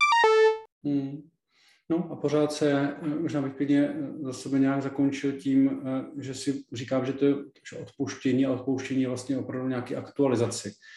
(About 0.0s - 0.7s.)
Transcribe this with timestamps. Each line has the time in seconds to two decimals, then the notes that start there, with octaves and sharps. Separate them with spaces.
0.01 D6
0.12 A#5
0.24 A4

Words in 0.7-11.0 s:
Hmm. No a pořád se, možná bych klidně za sebe nějak zakončil tím, že si říkám, že to je že odpuštění a odpouštění je vlastně opravdu nějaký aktualizaci